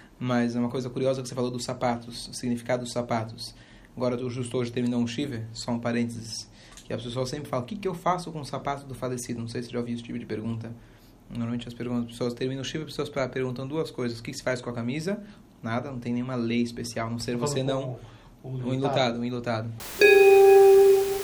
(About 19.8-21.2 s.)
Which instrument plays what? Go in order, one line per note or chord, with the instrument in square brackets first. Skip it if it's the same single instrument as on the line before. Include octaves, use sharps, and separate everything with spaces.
[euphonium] G4 [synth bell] G#4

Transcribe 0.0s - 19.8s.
Mas é uma coisa curiosa que você falou dos sapatos, o significado dos sapatos. Agora, o justo hoje terminou um shiva, só um parênteses, que a pessoa sempre fala, o que, que eu faço com o sapato do falecido? Não sei se você já ouviu esse tipo de pergunta. Normalmente as perguntas, as pessoas terminam o shiva, as pessoas perguntam duas coisas. O que se faz com a camisa? Nada, não tem nenhuma lei especial, não ser você não... Um enlutado, um enlutado.